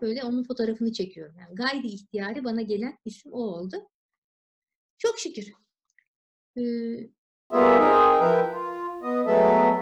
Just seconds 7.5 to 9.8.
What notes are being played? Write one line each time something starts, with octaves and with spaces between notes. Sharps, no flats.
G3 A#3 B3 F4 G#4 E5
C4 D#4 G#4 A#4
F3 E4 A#4 B4 G5
F4
B3 D#5
F#3 G#3 A3 B3 A4 E5